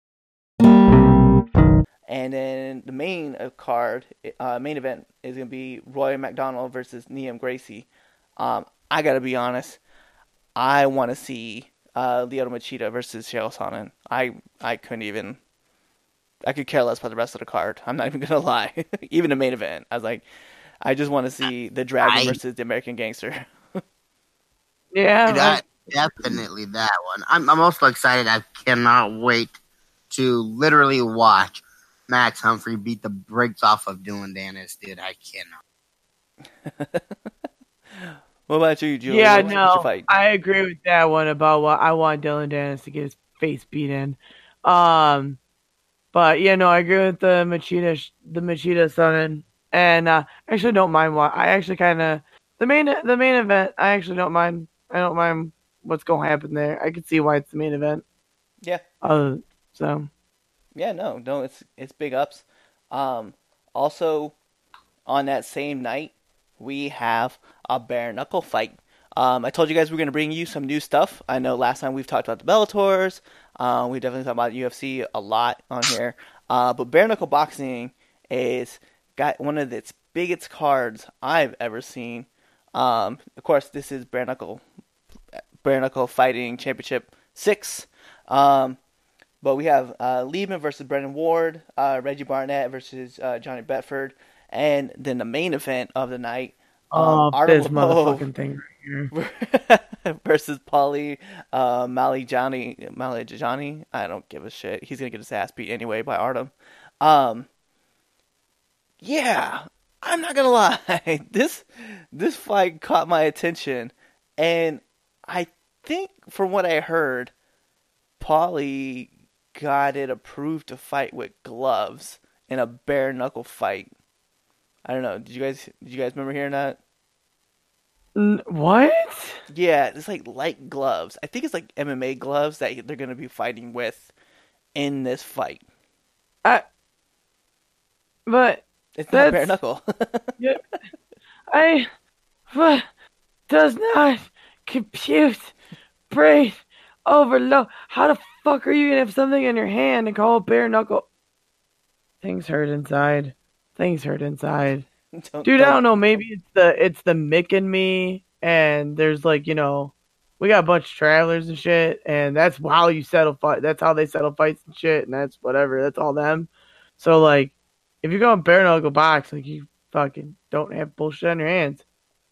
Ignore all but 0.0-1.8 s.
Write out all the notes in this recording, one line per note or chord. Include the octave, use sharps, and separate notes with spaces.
G3 A#3
B1 C3
F#1 B1 D#3